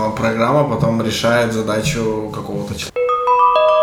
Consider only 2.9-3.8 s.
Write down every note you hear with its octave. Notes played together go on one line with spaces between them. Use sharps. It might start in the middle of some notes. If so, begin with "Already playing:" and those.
B4
D#6
B5
D6
D#5
D6